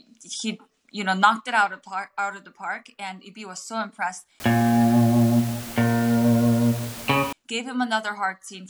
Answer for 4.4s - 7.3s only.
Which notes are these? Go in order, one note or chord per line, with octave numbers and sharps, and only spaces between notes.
A#2
A#2
C#3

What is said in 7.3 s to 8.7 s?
Gave him another hard scene.